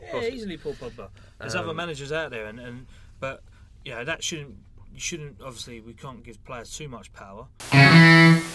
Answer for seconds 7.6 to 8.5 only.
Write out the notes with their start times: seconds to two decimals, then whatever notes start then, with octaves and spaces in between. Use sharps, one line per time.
7.73 C#3
7.79 C#4
7.85 F#3
7.90 E3